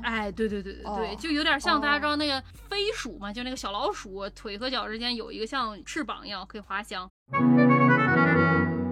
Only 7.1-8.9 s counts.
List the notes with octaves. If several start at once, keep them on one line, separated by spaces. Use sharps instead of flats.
C#3 E3 B3 C#5
D5
C#5
C#5
B4
A4
F#2 E3 B3 F#4
C#4
D4
C#4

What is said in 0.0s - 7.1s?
哎，对对对对对，哦就有点像大家哦知道那个飞鼠嘛，就那个小老鼠腿和脚之间有一个像翅膀一样可以滑翔。